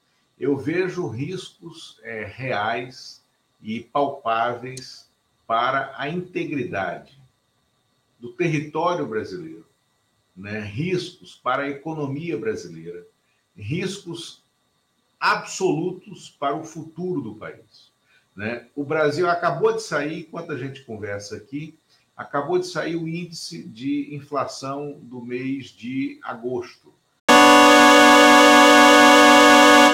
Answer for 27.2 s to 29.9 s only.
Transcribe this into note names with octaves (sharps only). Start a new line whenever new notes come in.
B3 D4 C#5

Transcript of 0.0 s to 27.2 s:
eu vejo riscos é, reais e palpáveis para a integridade do território brasileiro, né? riscos para a economia brasileira, riscos absolutos para o futuro do país. Né? O Brasil acabou de sair, enquanto a gente conversa aqui, acabou de sair o índice de inflação do mês de agosto,